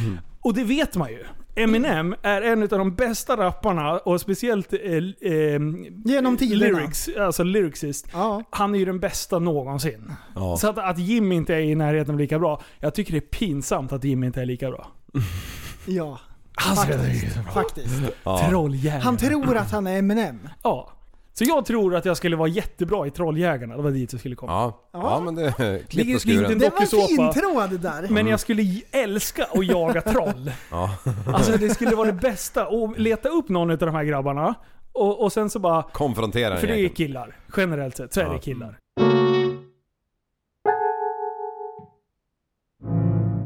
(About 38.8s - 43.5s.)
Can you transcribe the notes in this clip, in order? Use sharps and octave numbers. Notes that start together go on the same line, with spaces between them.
C#3 A3 A#3 F#4
G#4 A4 F#5 G#5 A5
A1 A2 C#3 E3 F3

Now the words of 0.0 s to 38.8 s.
Och det vet man ju. Eminem är en av de bästa rapparna och speciellt eh, eh, Genom tiderna. lyrics, alltså lyricist. Ja. Han är ju den bästa någonsin. Ja. Så att, att Jim inte är i närheten av lika bra. Jag tycker det är pinsamt att Jim inte är lika bra. Ja. Alltså, Faktiskt. Faktiskt. Ja. Trolljägare. Han tror att han är Eminem. Ja. Så jag tror att jag skulle vara jättebra i Trolljägarna. Det var dit jag skulle komma. Ja. ja, men det... Klipp och skuren. en Det var en fin tråd det där. Men jag skulle älska att jaga troll. Ja. Alltså det skulle vara det bästa. Och leta upp någon av de här grabbarna. Och, och sen så bara... Konfrontera För det är killar. Generellt sett så är Ja. det killar.